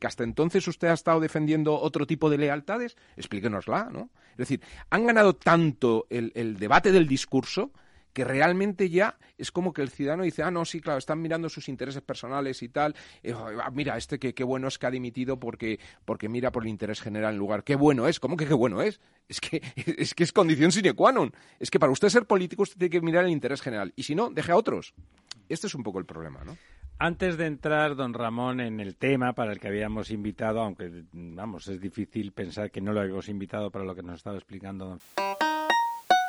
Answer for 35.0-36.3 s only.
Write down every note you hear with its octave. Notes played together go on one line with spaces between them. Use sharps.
G3
D#4
A#5
F#5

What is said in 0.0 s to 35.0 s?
¿Que hasta entonces usted ha estado defendiendo otro tipo de lealtades? Explíquenosla, ¿no? Es decir, han ganado tanto el, el debate del discurso que realmente ya es como que el ciudadano dice, ah, no, sí, claro, están mirando sus intereses personales y tal, eh, ah, mira, este que qué bueno es que ha dimitido porque, porque mira por el interés general en lugar, qué bueno es, ¿cómo que qué bueno es? Es que, es que es condición sine qua non, es que para usted ser político usted tiene que mirar el interés general, y si no, deje a otros. Este es un poco el problema, ¿no? Antes de entrar, don Ramón, en el tema para el que habíamos invitado, aunque, vamos, es difícil pensar que no lo habíamos invitado para lo que nos estaba explicando don